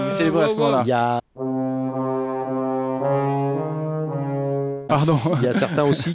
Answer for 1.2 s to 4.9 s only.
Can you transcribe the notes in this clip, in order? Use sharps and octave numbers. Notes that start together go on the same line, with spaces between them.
C3
C3
C3
C#3
D#3
C#3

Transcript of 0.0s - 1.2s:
Euh, célébrez à ce moment-là. Il y, a,